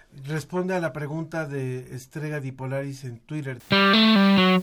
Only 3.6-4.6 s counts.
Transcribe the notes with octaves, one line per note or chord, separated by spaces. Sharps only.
G3
A3
G3
F#3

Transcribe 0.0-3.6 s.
responde a la pregunta de Estrega Dipolaris en Twitter.